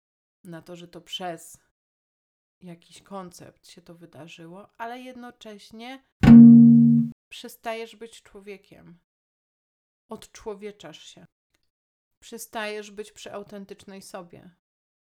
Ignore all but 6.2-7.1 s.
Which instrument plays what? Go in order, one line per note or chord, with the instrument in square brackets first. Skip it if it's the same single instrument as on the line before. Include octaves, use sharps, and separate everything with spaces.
[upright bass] D3 A#3